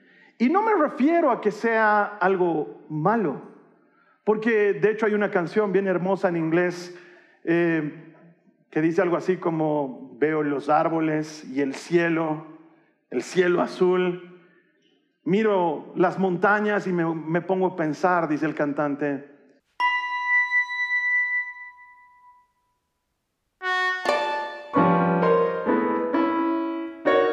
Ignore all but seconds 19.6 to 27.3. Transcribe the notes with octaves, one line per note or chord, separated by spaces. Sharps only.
B5 B6
F#4
F4 D5 A5
F3 G3 C#4 B4 C#6
A#4 C5 C#5 D#5 C6
G#3 A3 B3 E4
C#4 E4
D#4 F#4 A#4 C#5